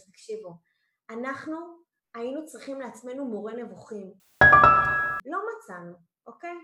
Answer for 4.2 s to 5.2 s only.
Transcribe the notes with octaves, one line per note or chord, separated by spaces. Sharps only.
G#6
D6
E6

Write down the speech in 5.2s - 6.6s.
לא מצאנו, אוקיי?